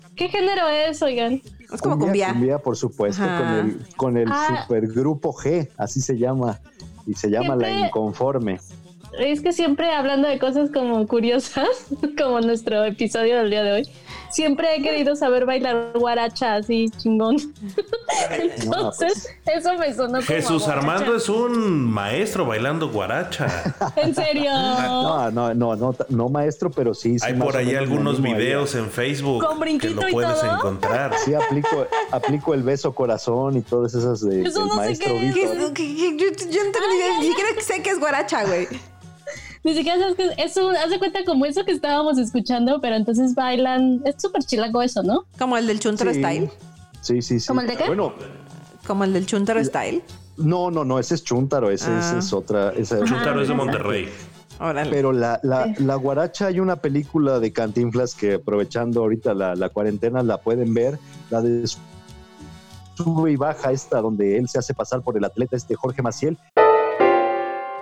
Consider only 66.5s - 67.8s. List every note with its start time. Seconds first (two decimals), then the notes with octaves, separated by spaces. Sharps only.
66.57 A4 B4 D5 D#5 A5
67.00 F4 G4 C5 C#5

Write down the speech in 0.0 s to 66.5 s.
¿qué género es, oigan? Es como cumbia. Cumbia, por supuesto, Ajá. con el, con el Ah. supergrupo G, así se llama. Y se llama La Siempre- Inconforme. Es que siempre hablando de cosas como curiosas, como nuestro episodio del día de hoy, siempre he querido saber bailar guaracha así chingón. Entonces, eso me sonó como Jesús Armando es un maestro bailando guaracha. En serio. No, no, no, no, no maestro, pero sí. sí Hay por ahí algunos videos en Facebook ¿Con que brinquito lo y puedes todo? encontrar. Sí, aplico, aplico el beso corazón y todas esas de, Eso no sé maestro qué. ¿Qué qué- qué- Yo, ni siquiera sé que es guaracha, güey. Ni siquiera sabes que es un, haz de cuenta como eso que estábamos escuchando, pero entonces bailan, es súper chilaco eso, ¿no? Como el del Chuntaro Sí. Style. Sí, sí, sí. ¿Como el de qué? Bueno, Como el del Chuntaro Style. no, no, no, ese es Chuntaro, ese, Ah. ese es otra. esa- Chuntaro es de Monterrey. Órale. Pero la, la, la guaracha, hay una película de Cantinflas que aprovechando ahorita la, la cuarentena la pueden ver, la de sube y baja esta donde él se hace pasar por el atleta este Jorge Maciel